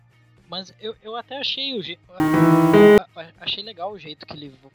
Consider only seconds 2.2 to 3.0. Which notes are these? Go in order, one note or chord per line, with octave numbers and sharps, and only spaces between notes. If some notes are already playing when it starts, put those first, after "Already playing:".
Already playing: D#3
E3
G#3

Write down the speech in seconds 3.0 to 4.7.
achei legal o jeito que ele,